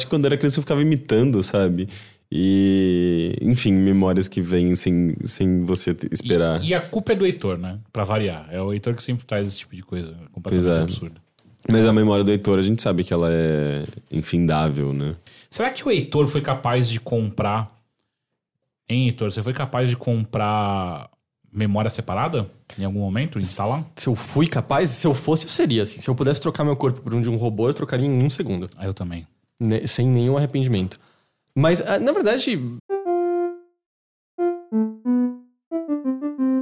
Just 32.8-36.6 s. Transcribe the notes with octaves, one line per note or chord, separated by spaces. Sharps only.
G4
F4
F4
A3
B3
E4
D4
C4
D4
C4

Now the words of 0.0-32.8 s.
Eu acho que quando eu era criança eu ficava imitando, sabe? E, enfim, memórias que vêm sem, sem você esperar. E a culpa é do Heitor, né? Pra variar. É o Heitor que sempre traz esse tipo de coisa completamente Pois é. absurda. Mas a memória do Heitor, a gente sabe que ela é infindável, né? Será que o Heitor foi capaz de comprar. Hein, Heitor? Você foi capaz de comprar memória separada em algum momento? Instalar? Se eu fui capaz, se eu fosse, eu seria assim. Se eu pudesse trocar meu corpo por um de um robô, eu trocaria em um segundo. Ah, eu também. Né, sem nenhum arrependimento. Mas, ah, na verdade,